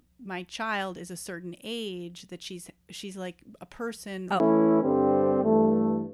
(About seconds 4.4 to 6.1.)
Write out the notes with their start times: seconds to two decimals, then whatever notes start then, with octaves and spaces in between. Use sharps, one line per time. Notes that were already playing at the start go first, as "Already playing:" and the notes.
Already playing: E3 A3 C#4 E4
4.82 G2 D3 G3 C4
5.42 G2 E3 A3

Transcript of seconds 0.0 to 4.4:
my child is a certain age that she's she's like a person Oh.